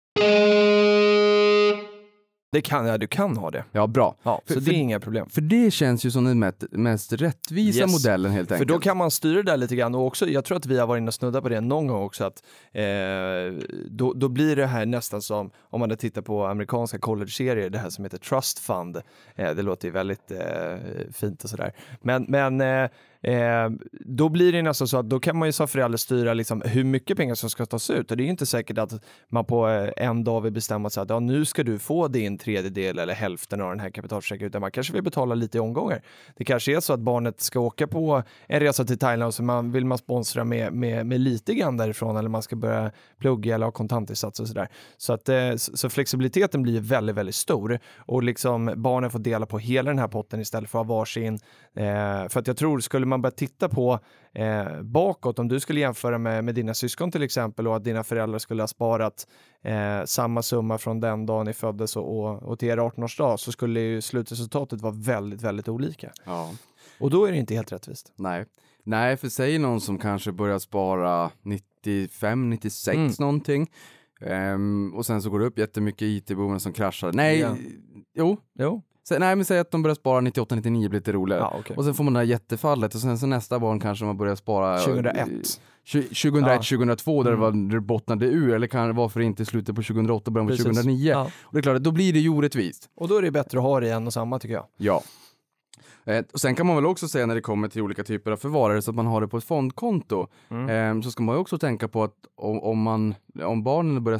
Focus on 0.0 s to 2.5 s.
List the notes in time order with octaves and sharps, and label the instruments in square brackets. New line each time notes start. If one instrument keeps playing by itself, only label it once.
[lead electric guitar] G#4 D#5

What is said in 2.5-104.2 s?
det kan, ja, du kan ha det. Ja, bra. Ja, För- så för- det är inga problem. För det känns ju som den mest, mest rättvisa Yes. modellen helt För enkelt. då kan man styra det där lite grann och också, jag tror att vi har varit inne och snuddat på det någon gång också, att eh, då, då blir det här nästan som om man tittar på amerikanska college-serier, det här som heter Trust Fund. Eh, det låter ju väldigt eh, fint och sådär. Men, men eh, då blir det nästan så att då kan man ju som förälder styra liksom hur mycket pengar som ska tas ut och det är ju inte säkert att man på eh, en dag vill bestämma sig att ja, nu ska du få din tredjedel eller hälften av den här kapitalförsäkringen utan man kanske vill betala lite i omgångar. Det kanske är så att barnet ska åka på en resa till Thailand och så man, vill man sponsra med, med, med lite grann därifrån eller man ska börja plugga eller ha kontantinsats och sådär. Så, att, eh, så, så flexibiliteten blir väldigt, väldigt stor och liksom barnen får dela på hela den här potten istället för att ha varsin. Eh, för att jag tror, skulle man börja titta på eh, bakåt, om du skulle jämföra med, med dina syskon till exempel och att dina föräldrar skulle ha sparat eh, samma summa från den dagen ni föddes och, och, och till er 18-årsdag så skulle ju slutresultatet vara väldigt, väldigt olika. Ja. Och då är det inte helt rättvist. Nej. Nej, för säg någon som kanske börjar spara 95, 96 Mm. någonting. Ehm, och sen så går det upp jättemycket IT-boomen som kraschar. Nej, Ja. jo. Jo. Så, nej, men säg att de börjar spara 98, 99 blir lite roligare. Ja, okej. Och sen får man det här jättefallet och sen så nästa barn kanske man börjar spara 2001. 2001, Ja. 2002 där Mm. det, var, det bottnade ur eller kan, varför inte slutet på 2008 början på Precis. 2009. Ja. Och det är klart, då blir det ju orättvist. Och då är det bättre att ha det i en och samma tycker jag. Ja. Eh, och sen kan man väl också säga när det kommer till olika typer av förvarare så att man har det på ett fondkonto. Eh, så ska man ju också tänka på att om, om, man, om barnen börjar